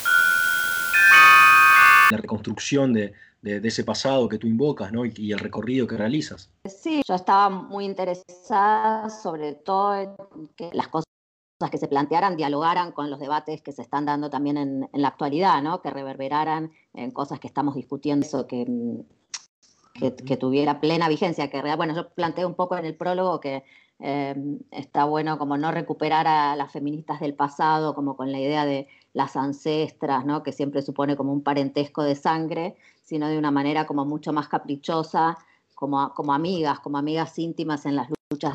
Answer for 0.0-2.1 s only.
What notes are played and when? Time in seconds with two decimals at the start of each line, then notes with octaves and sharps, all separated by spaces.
0.05 F6 F#6
0.94 G6 A6 D#7
1.11 C#6 D#6 A#6 C#7 D#7 F#7
1.73 D6 F#6 C7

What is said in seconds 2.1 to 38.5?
la, reconstrucción de, ese pasado que tú invocas ¿no? y, el recorrido que realizas. Sí, yo estaba muy interesada sobre todo en que las cosas que se plantearan dialogaran con los debates que se están dando también en, la actualidad, ¿no? que reverberaran en cosas que estamos discutiendo, eso que, que, tuviera plena vigencia. Que, bueno, yo planteé un poco en el prólogo que eh, está bueno como no recuperar a las feministas del pasado, como con la idea de las ancestras, ¿no? que siempre supone como un parentesco de sangre, sino de una manera como mucho más caprichosa, como, como amigas, como amigas íntimas en las luchas